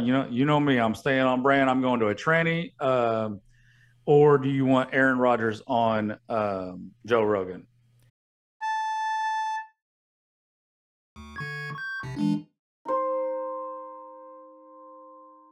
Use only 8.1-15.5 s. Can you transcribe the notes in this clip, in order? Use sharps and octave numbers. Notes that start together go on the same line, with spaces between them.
A5
D2
D3 C#6 G#6
C#6 G6
A#1 C3
E3 G#3 D4
D#4 C5